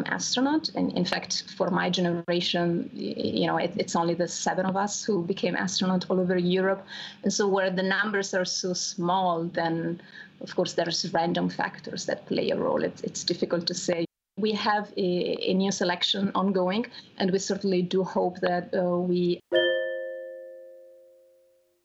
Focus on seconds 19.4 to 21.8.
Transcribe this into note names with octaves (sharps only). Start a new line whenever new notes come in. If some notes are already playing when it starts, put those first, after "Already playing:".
F4 C5 D#5 A6 G7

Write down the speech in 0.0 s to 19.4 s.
astronaut, and in fact, for my generation, you know, it, it's only the seven of us who became astronaut all over Europe, and so where the numbers are so small, then of course there's random factors that play a role. It's it's difficult to say we have a, a, new selection ongoing, and we certainly do hope that uh, we